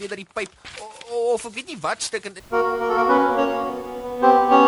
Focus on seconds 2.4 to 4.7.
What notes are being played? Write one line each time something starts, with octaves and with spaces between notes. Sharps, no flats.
A#3 F#4 A#4
A#3
A#4
F#4 A4
A#3 A#4
B3 C#4 B4
A#3
C#4 C#5
F#4
B3
B3
B3
C4 G4 C5
B3
C#4 C#5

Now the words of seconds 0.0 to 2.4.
weet dat die pyp o- of ek weet nie wat stikkend